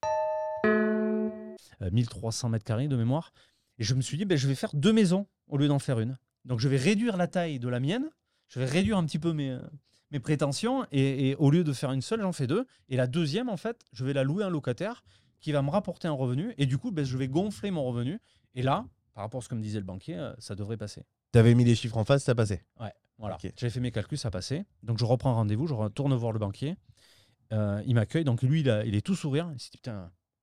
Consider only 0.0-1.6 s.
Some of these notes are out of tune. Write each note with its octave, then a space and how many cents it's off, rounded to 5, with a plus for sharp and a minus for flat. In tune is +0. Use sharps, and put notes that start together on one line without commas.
D#5 +0 A5 +0
A3 -30 F#4 -10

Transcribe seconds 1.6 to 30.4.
euh, 1300 mètres carrés de mémoire. Et je me suis dit, ben, je vais faire deux maisons au lieu d'en faire une. Donc je vais réduire la taille de la mienne, je vais réduire un petit peu mes, euh, mes prétentions, et, et au lieu de faire une seule, j'en fais deux. Et la deuxième, en fait, je vais la louer à un locataire qui va me rapporter un revenu, et du coup, je vais gonfler mon revenu. Et là, par rapport à ce que me disait le banquier, euh, ça devrait passer. T'avais mis les chiffres en face, ça passait. Voilà. Ok. J'avais fait mes calculs, ça passait. Donc je reprends rendez-vous, je retourne voir le banquier. Euh, il m'accueille. Donc lui, il, a- il est tout sourire. Il s'est dit Putain,